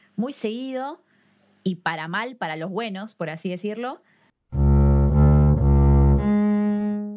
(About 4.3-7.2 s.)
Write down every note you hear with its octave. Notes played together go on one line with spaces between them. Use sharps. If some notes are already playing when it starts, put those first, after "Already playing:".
C#2
D2
C#2
G#3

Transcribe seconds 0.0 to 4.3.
muy seguido y para mal para los buenos, por así decirlo.